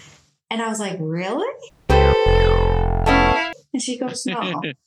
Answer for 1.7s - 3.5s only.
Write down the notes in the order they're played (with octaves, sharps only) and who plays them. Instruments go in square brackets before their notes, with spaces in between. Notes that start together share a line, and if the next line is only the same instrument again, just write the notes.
[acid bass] C#2 [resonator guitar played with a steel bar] G4 B4 C5 [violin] A4
[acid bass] F1
[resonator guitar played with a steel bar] A3 B3 C#4 [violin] E4 F5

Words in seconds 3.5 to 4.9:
And she goes no